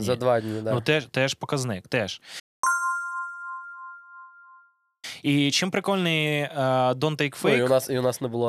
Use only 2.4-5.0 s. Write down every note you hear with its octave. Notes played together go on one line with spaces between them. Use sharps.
C6 F6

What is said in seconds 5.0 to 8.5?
І чим прикольний uh, Don't Take Ну, і, у нас, і у нас не було